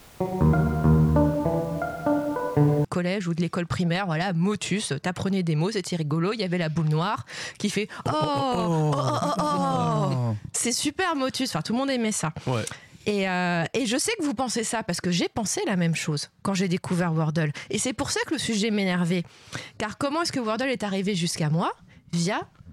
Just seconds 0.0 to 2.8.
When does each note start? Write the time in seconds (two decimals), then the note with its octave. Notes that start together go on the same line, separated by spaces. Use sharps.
0.20 F#3
0.41 D#2
0.53 F5
0.84 D#2
1.16 D4
1.45 E3
1.82 F5
2.06 D4
2.36 B4
2.57 D3